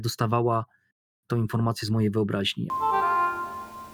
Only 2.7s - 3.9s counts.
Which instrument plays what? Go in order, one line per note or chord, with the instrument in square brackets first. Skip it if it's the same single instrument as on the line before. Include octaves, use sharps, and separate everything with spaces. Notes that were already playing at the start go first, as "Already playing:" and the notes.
Already playing: [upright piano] C6
[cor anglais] A4
G4
F4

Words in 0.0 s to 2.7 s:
dostawała tą informację z mojej wyobraźni.